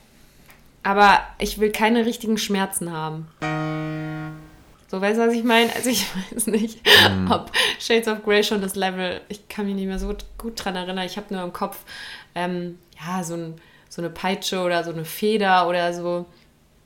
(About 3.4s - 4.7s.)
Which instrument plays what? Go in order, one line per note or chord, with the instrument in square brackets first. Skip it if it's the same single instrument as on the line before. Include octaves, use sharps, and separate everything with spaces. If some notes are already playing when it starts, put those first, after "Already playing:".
[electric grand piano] D#3 D#5 F#5 D7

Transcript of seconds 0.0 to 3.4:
Aber ich will keine richtigen Schmerzen haben.